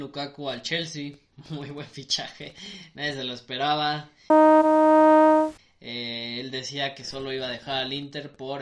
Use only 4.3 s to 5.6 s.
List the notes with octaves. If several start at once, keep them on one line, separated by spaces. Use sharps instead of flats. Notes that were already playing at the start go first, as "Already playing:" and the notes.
Already playing: D#4
D#4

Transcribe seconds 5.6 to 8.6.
Eh, él decía que solo iba a dejar al Inter por